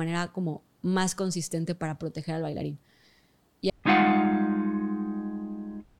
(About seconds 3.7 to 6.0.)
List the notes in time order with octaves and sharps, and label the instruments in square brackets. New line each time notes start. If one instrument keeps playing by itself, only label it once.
[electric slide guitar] G3 G#3 D#4 F4 F5 F#5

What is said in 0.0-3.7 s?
manera como más consistente para proteger al bailarín. Y